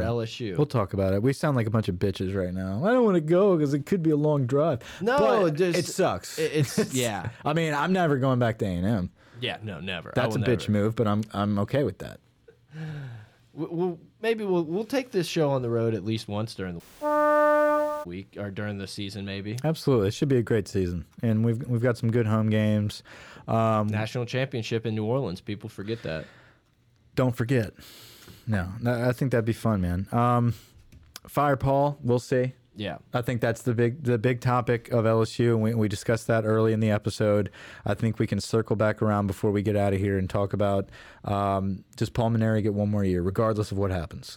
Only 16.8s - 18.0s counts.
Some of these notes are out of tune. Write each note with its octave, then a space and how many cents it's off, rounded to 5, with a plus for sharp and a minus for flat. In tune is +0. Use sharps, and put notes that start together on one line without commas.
D4 +30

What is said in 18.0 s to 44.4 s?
week or during the season, maybe. Absolutely, it should be a great season, and we've we've got some good home games. Um, National championship in New Orleans. People forget that. don't forget. No, I think that'd be fun, man. Um, Fire Paul, we'll see. Yeah. I think that's the big the big topic of LSU, and we, we discussed that early in the episode. I think we can circle back around before we get out of here and talk about um, does Paul Mainieri get one more year, regardless of what happens.